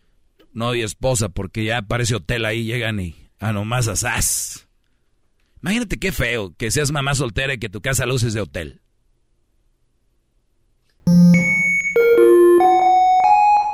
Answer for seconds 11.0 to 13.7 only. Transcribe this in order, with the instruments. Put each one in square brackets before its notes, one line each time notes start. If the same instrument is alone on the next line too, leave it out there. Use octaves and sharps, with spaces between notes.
[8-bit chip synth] F3
C#7
A#4
F4
F#5
F#5
G#5